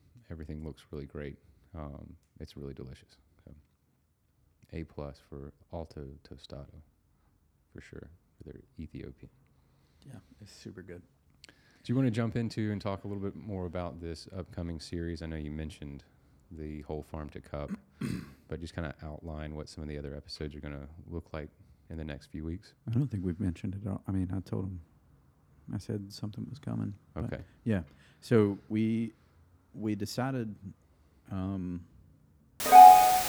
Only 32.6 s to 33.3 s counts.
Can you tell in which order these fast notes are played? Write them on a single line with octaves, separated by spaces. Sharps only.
D#5 C5 F#5 G#5